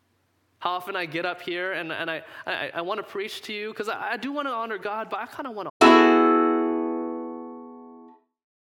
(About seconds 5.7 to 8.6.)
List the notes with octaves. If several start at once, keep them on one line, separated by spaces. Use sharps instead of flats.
B3 E4 F#4 G#4 A4